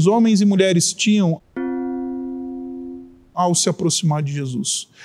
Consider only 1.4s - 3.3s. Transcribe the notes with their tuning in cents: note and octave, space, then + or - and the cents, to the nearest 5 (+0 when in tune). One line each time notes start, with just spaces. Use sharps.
C4 +0 F4 +0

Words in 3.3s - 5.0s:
ao se aproximar de Jesus.